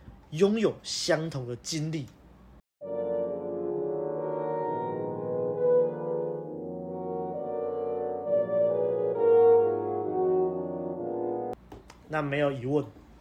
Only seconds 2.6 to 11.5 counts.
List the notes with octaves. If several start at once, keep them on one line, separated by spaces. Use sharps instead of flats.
F#2 D3 F3 A#3 A#4 D5
F4 G#4
D#2 D3 F#3
F#4 A#4
A#1 G#2 D#3 G#3 B3
G#4 B4
D#2 D3 F3 A#3 G#4 B4
G#4 B4
F2 D#3 F#3 A#3
F#4 A#4
F#2 D3 F#3 B3 A#4 D5
A#1 G#2 F#3 A#3 A#4 D5
G#4 B4
G#2 F#3 A#3 F#4 A#4
F4 G#4
F2 D#3 F#3 D#4 F#4
D4 F4
B1 A#2 G#3 B3 D4 F4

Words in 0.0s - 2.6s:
拥有相同的经历，